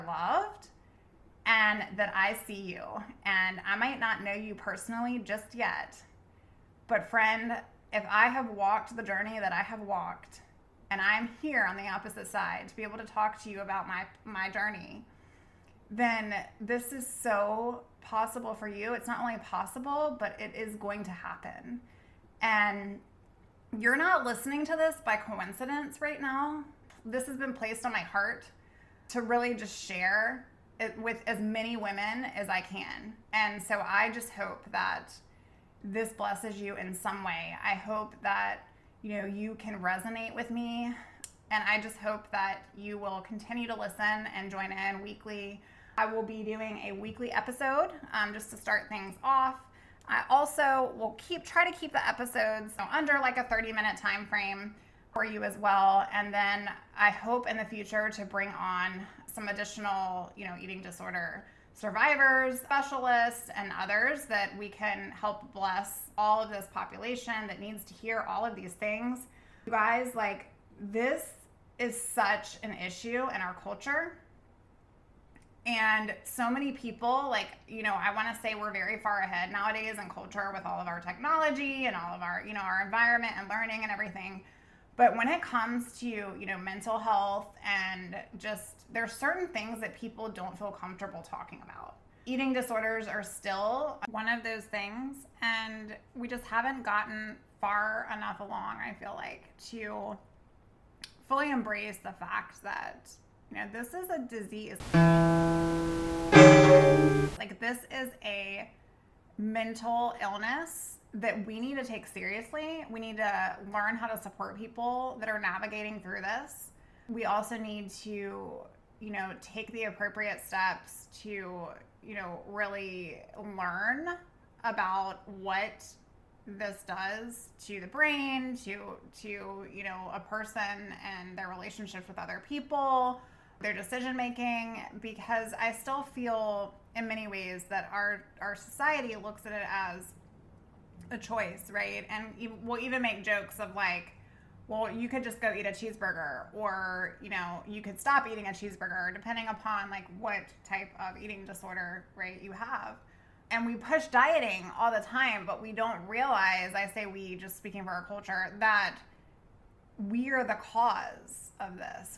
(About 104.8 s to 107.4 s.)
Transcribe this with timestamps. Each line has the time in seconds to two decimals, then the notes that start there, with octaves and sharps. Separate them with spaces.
104.94 E3
106.32 D3 D#3 C#4 G4 G#4
106.63 D#3 D#4 C#5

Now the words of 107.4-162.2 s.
Like this is a mental illness that we need to take seriously. We need to learn how to support people that are navigating through this we also need to you know take the appropriate steps to you know really learn about what this does to the brain to to you know a person and their relationships with other people their decision making because i still feel in many ways that our our society looks at it as a choice right? And we'll even make jokes of like well, you could just go eat a cheeseburger, or you know, you could stop eating a cheeseburger, depending upon like what type of eating disorder, right, you have. And we push dieting all the time, but we don't realize, I say we, just speaking for our culture, that we are the cause of this.